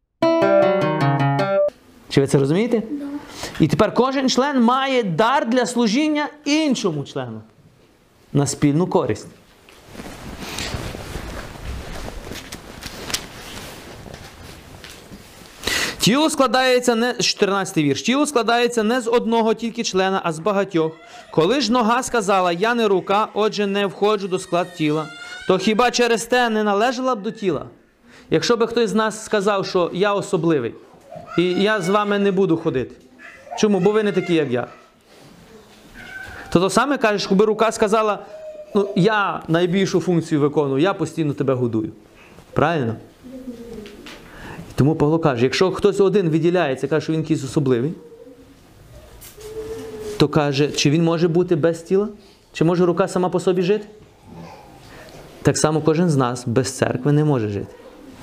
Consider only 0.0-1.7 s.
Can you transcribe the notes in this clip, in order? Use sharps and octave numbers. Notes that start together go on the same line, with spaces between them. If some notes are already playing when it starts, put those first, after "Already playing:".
E4
G3
F#3
D#3
C#3
C#3
G3